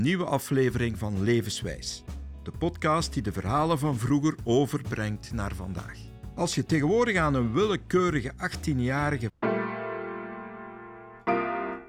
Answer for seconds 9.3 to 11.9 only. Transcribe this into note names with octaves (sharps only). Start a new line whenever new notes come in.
A#2 G3 A3
C2 A#3 F4 D#6 D7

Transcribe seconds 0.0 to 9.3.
nieuwe aflevering van Levenswijs. De podcast die de verhalen van vroeger overbrengt naar vandaag. Als je tegenwoordig aan een willekeurige 18-jarige